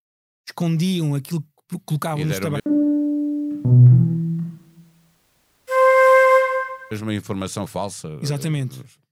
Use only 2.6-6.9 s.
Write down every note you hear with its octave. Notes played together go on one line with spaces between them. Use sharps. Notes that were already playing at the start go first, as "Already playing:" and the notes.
D4
B2
E3
C5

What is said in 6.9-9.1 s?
mesmo a informação falsa. Exatamente.